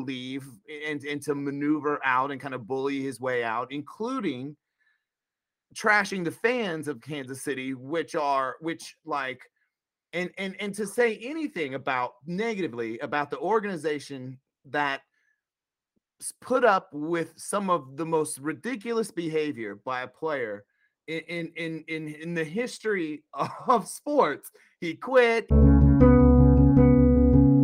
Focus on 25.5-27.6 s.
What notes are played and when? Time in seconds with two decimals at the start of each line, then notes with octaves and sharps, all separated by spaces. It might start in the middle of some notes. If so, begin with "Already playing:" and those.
Already playing: C#2 A3
25.62 C#3
25.81 C#3
26.00 C#2 B3
26.20 C#2
26.38 C#3
26.57 C#3
26.77 C#2 B3
26.96 C#2
27.15 C#3
27.33 C#3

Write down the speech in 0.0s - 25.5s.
leave and, and to maneuver out and kind of bully his way out, including trashing the fans of Kansas City, which are which like and and and to say anything about negatively about the organization that put up with some of the most ridiculous behavior by a player in in in in the history of sports. He quit.